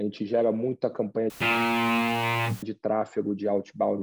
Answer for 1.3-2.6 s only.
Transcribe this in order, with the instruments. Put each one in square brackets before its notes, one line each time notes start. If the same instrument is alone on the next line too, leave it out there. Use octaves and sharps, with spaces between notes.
[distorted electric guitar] A#2